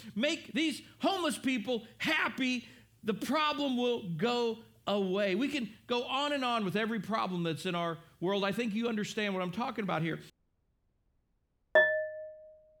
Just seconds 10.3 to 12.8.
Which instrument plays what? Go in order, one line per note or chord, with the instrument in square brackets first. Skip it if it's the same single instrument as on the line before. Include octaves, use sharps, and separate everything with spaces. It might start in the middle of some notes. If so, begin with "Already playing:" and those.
[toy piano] D#5